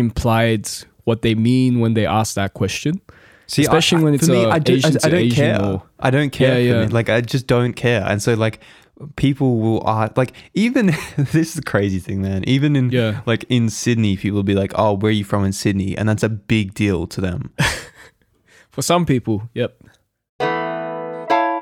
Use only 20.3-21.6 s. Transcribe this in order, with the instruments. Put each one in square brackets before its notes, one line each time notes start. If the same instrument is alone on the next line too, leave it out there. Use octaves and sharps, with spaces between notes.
[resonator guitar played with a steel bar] E3 A3 B3
E4 C#5 F5 A5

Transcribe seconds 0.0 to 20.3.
implied what they mean when they ask that question. See, Especially I- when for it's, me, uh, I, do, Asian I, I don't Asian care. or- I don't care. Yeah, for me. yeah. Like I just don't care, and so like people will uh, like even this is the crazy thing, man. Even in Yeah. like in Sydney, people will be like, "Oh, where are you from in Sydney?" And that's a big deal to them. For some people, yep.